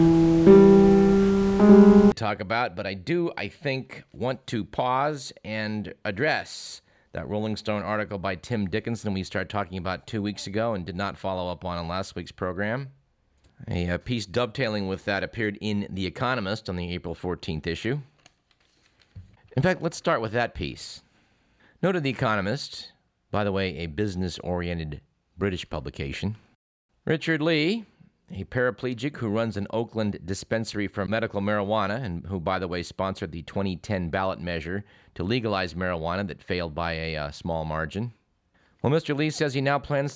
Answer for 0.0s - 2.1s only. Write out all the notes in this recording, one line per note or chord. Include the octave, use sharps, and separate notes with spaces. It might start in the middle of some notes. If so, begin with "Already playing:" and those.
Already playing: E3
G3
G#3
G3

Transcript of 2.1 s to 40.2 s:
talk about, but I do, I think, want to pause and address that Rolling Stone article by Tim Dickinson we started talking about two weeks ago and did not follow up on in last week's program. A, a piece dovetailing with that appeared in The Economist on the April 14th issue. In fact, let's start with that piece. Noted The Economist, by the way, a business oriented British publication. Richard Lee, a paraplegic who runs an Oakland dispensary for medical marijuana and who, by the way, sponsored the 2010 ballot measure to legalize marijuana that failed by a uh, small margin. Well, Mr. Lee says he now plans